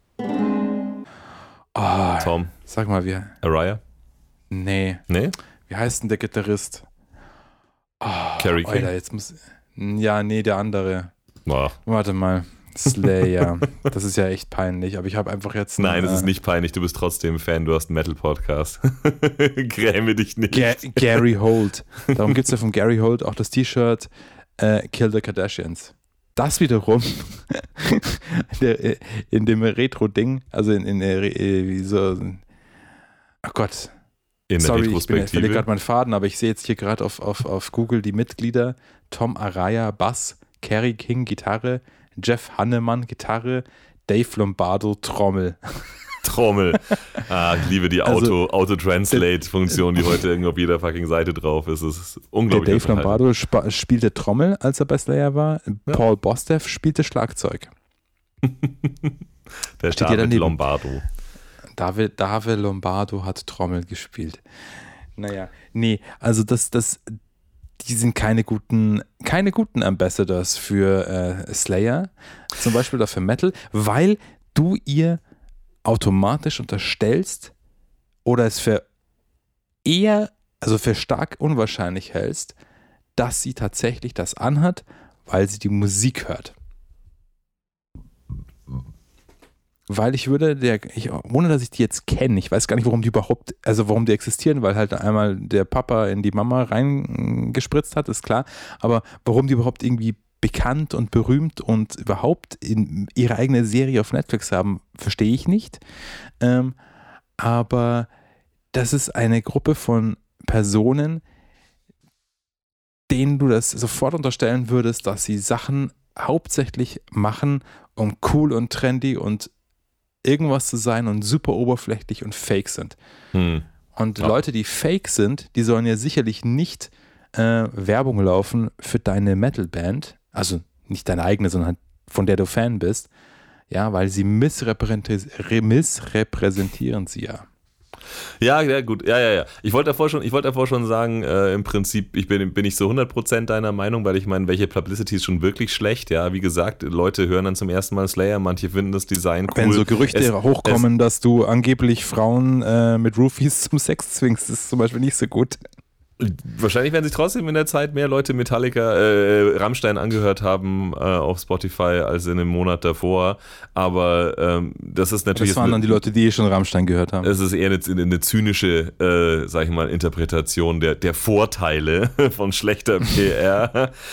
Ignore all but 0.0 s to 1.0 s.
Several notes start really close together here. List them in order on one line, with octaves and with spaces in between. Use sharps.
B3 G3 D4 C4 G#3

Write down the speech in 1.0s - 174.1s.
Oh, Tom, sag mal, wie, Araya? nee, Nee? wie heißt denn der Gitarrist? Oh, Carrie King? Alter, jetzt muss, ja, nee, der andere. Boah. Warte mal. Slayer. das ist ja echt peinlich, aber ich habe einfach jetzt. Nein, es äh, ist nicht peinlich. Du bist trotzdem Fan. Du hast einen Metal-Podcast. Gräme dich nicht. Ga Gary Holt. Darum gibt es ja von Gary Holt auch das T-Shirt äh, Kill the Kardashians. Das wiederum der, äh, in dem Retro-Ding, also in, in der, Re- äh, wie so. Ach Gott, In der sorry, ich bin ich verliere Retrospektive. gerade meinen Faden, aber ich sehe jetzt hier gerade auf, auf, auf Google die Mitglieder: Tom Araya, Bass, Kerry King, Gitarre, Jeff Hannemann, Gitarre, Dave Lombardo, Trommel. Trommel. Ah, ich liebe die Also, Auto, Auto-Translate-Funktion, die heute irgendwo auf jeder fucking Seite drauf ist. Es ist Der unglaublich. Dave Lombardo spa- spielte Trommel, als er bei Slayer war. Paul Bostev spielte Schlagzeug. Der Steht David. Lombardo. David, David Lombardo hat Trommel gespielt. Naja, nee, also das, das, die sind keine guten, keine guten Ambassadors für äh, Slayer, zum Beispiel oder für Metal, weil du ihr automatisch unterstellst oder es für eher, also für stark unwahrscheinlich hältst, dass sie tatsächlich das anhat, weil sie die Musik hört. Weil ich würde, der, ich, ohne dass ich die jetzt kenne, ich weiß gar nicht, warum die überhaupt, also warum die existieren, weil halt einmal der Papa in die Mama reingespritzt hat, ist klar, aber warum die überhaupt irgendwie bekannt und berühmt und überhaupt in ihre eigene Serie auf Netflix haben, verstehe ich nicht. Ähm, aber das ist eine Gruppe von Personen, denen du das sofort unterstellen würdest, dass sie Sachen hauptsächlich machen, um cool und trendy und irgendwas zu sein und super oberflächlich und fake sind. Hm. Und Ja. Leute, die fake sind, die sollen ja sicherlich nicht äh, Werbung laufen für deine Metalband, also nicht deine eigene, sondern halt von der du Fan bist, ja, weil sie missrepräsenti- re- missrepräsentieren sie ja. Ja, ja, gut. Ja, ja, ja. Ich wollte davor schon, ich wollte davor schon sagen, äh, im Prinzip, ich bin, bin ich so 100% deiner Meinung, weil ich meine, welche Publicity ist schon wirklich schlecht. Ja, wie gesagt, Leute hören dann zum ersten Mal Slayer, manche finden das Design cool. Wenn so Gerüchte Es- hochkommen, dass du angeblich Frauen äh, mit Roofies zum Sex zwingst, ist zum Beispiel nicht so gut. Wahrscheinlich werden sich trotzdem in der Zeit mehr Leute Metallica, äh, Rammstein angehört haben äh, auf Spotify als in dem Monat davor. Aber ähm, das ist natürlich. Das waren dann die Leute, die eh schon Rammstein gehört haben. Es ist eher eine, eine zynische, äh, sag ich mal, Interpretation der, der Vorteile von schlechter PR.